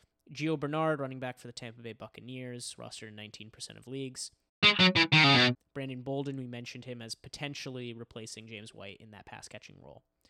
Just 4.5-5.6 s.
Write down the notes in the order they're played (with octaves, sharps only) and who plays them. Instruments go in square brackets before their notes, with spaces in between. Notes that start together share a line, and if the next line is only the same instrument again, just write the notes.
[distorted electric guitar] G#3
F#3
E3
D#3
C#3
B2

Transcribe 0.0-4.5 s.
Gio Bernard, running back for the Tampa Bay Buccaneers, rostered in 19% of leagues.